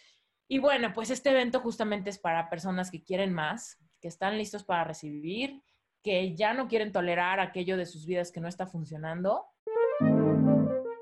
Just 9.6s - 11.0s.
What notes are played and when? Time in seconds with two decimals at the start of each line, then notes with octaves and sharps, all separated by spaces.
9.67 A4
9.76 A#4
9.83 C5
9.92 D5
10.00 G2 D#3 A3 C4 D#4 D#5
10.23 D#4 D#5
10.46 D4 D5
10.66 D5
10.69 C4 C5
10.85 A#4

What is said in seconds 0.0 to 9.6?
Y bueno, pues este evento justamente es para personas que quieren más, que están listos para recibir, que ya no quieren tolerar aquello de sus vidas que no está funcionando